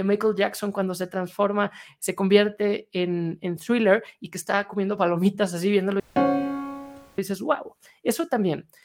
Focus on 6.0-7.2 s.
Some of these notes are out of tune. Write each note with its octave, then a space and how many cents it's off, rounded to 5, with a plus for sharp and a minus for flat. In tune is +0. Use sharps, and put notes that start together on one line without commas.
C#4 +5 C5 +0 F#5 -30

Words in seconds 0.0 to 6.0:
Michael Jackson cuando se transforma, se convierte en, en thriller y que está comiendo palomitas así viéndolo,